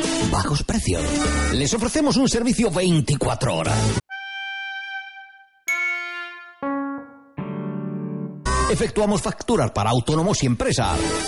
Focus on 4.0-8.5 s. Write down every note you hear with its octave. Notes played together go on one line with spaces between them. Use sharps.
G5
F4 C#7
C#4
D3 F#3 G3 A3